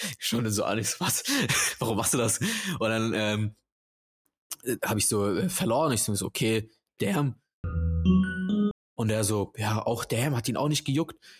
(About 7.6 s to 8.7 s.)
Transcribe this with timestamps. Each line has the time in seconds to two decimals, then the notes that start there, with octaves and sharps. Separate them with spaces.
7.64 E2
8.05 F#3
8.23 F#6
8.49 G#3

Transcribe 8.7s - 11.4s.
Und er so, ja, auch damn, hat ihn auch nicht gejuckt.